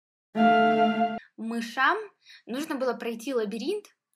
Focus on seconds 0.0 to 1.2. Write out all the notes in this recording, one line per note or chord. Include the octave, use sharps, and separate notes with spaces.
A3 F5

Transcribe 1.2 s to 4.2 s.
мышам нужно было пройти лабиринт